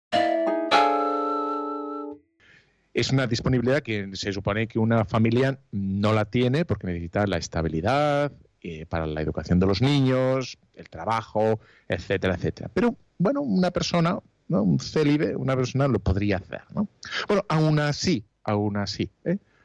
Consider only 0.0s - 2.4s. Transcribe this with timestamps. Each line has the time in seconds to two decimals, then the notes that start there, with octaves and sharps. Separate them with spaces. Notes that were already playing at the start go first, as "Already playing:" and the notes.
0.13 A#3 E4 D5 D#5 F5
0.47 D#4 G#4 A#5
0.72 D4 G#4 A4 C5 C#5 F5 G#5 E6